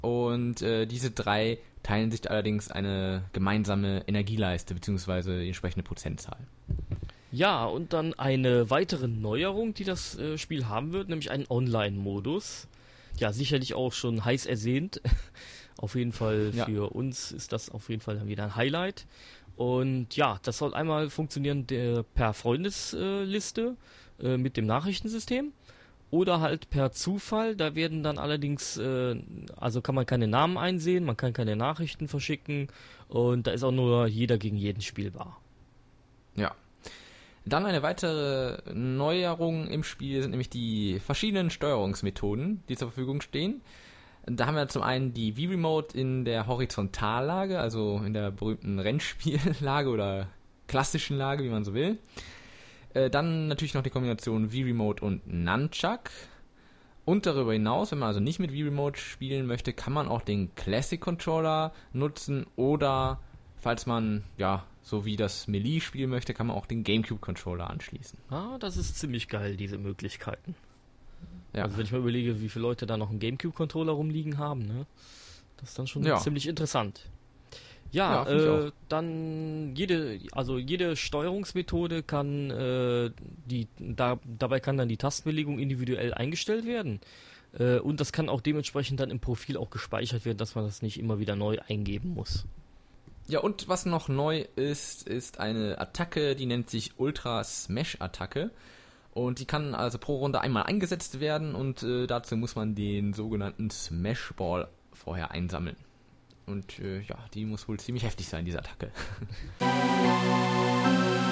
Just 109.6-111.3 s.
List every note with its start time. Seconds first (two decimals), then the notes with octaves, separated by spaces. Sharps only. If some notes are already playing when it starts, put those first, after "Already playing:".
Already playing: C3 F#3 B3 G5 B5
110.04 B2 F#3 B3 A5 C6
110.84 B2 F#3 C4 E6 G6